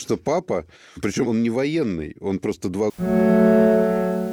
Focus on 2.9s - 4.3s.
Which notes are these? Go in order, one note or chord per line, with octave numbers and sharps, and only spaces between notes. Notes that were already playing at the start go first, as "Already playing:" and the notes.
F#3 A3